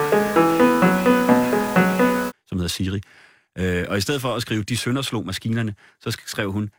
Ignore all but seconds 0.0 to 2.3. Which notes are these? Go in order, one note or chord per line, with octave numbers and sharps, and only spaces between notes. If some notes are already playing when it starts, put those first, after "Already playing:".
Already playing: D3
G#3
E3
B3
F#3
B3
B2
G#3
F#3
B3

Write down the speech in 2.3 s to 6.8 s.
som hedder Siri. Øh, og i stedet for at skrive, de sønder slog maskinerne, så sk- skrev hun,